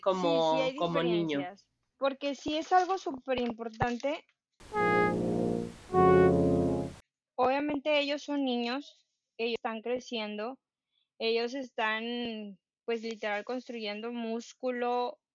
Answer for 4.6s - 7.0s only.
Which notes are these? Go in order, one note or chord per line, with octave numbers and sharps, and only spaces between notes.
A#1 G#2 F3 A#3 G#4
F2 C#3 G#3 F#4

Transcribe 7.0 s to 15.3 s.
obviamente ellos son niños, ellos están creciendo ellos están pues literal construyendo músculo,